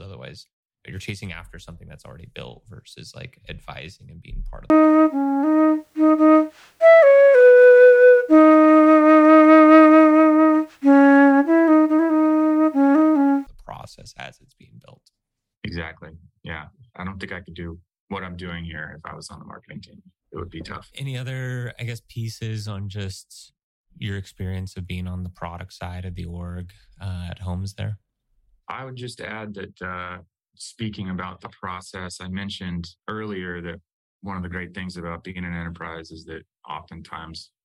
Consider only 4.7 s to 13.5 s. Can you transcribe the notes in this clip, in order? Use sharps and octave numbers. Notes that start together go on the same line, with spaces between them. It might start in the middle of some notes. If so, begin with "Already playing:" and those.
Already playing: D#4
C#4
D#4
D#4
D#4
E5
C#5
B4
D#4
C#4
E4
D#4
D#4
E4
D#4
C#4
D#4
C#4